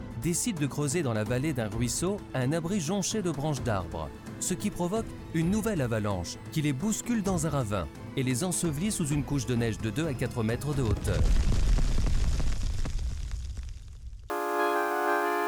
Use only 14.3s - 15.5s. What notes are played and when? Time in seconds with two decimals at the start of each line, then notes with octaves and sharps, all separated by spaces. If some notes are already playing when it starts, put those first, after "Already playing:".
Already playing: D4 F4 G#4
14.59 G#5
14.75 G5
14.91 F#5
15.07 G5
15.23 D5